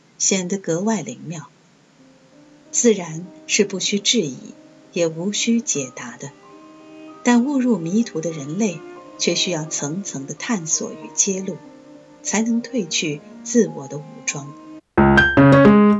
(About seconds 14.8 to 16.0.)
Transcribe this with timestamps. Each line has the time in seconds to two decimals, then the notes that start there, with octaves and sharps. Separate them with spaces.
14.98 C#2
15.17 G6
15.37 C#3
15.52 C#4
15.65 G#3